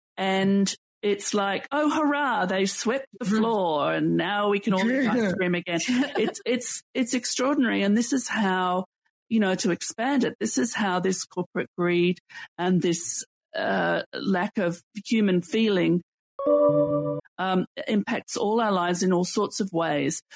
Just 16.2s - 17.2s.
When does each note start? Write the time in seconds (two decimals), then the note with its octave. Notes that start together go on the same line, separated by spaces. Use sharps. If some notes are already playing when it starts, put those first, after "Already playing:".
16.39 C#5
16.46 D4 B4 D5
16.69 D3
16.91 D3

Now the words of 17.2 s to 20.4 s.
um, impacts all our lives in all sorts of ways.